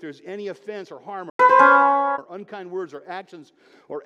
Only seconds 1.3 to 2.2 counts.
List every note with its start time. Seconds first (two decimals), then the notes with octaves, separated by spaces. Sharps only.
1.39 B4
1.49 C5
1.59 C#4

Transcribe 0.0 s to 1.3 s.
there's any offense or harm